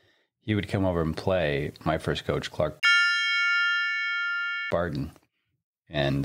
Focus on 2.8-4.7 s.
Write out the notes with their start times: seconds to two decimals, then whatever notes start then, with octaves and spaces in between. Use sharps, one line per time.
2.83 F6 A6 C#7 F7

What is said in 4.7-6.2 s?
Barton. And,